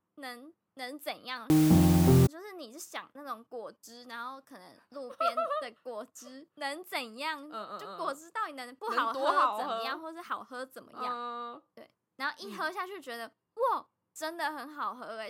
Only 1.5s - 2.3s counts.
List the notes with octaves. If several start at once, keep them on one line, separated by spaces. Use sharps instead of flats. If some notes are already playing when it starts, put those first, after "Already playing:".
Already playing: D#3
F2
C3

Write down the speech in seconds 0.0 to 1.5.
能能怎样？